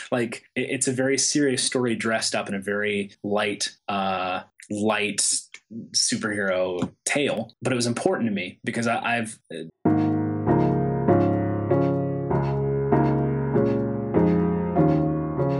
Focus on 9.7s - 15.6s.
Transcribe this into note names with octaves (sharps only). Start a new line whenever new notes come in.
G#2 D#3 A#3
C#2 C#3 F3 A#3 D#4
G#2 F3 C#4 F4
C#3 F3 C#4 F4
C#2 C#3 G#3
C#2 C#3 A#3 D#4
A#2 G#3 C#4
F2 F3 G#3 D#4
D#2 D#3 C#4 F4
C#3 F3 C#4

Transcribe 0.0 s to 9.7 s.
Like it, it's a very serious story dressed up in a very light, uh, light superhero tale. But it was important to me because I, I've